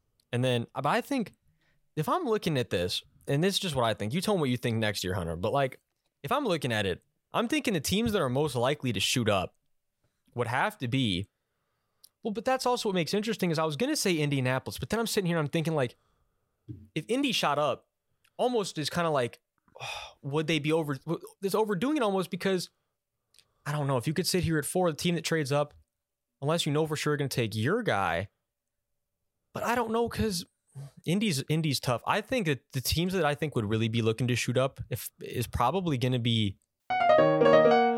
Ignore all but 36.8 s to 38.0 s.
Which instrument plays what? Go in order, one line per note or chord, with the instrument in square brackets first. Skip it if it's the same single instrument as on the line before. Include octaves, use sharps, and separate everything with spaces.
[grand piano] F#5
F5
D#5
D#3 C#5
A#3 C#5
D#5
A#3
F#5